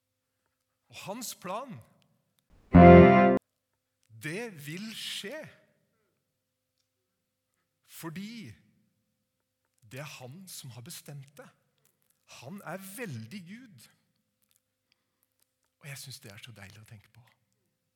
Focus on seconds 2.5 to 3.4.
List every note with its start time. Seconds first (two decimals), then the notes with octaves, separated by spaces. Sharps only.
2.74 F2 C3 G3 C4 F4